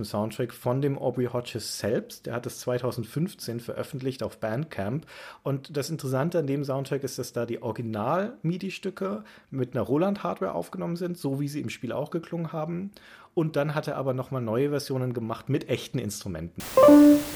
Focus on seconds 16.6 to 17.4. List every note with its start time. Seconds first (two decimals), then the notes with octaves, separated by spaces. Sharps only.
16.77 C5
16.83 D5
16.88 D4